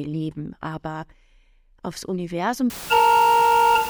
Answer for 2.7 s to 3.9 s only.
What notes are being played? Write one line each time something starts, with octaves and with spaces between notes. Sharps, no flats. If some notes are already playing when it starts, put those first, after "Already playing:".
A#4 A5 A#5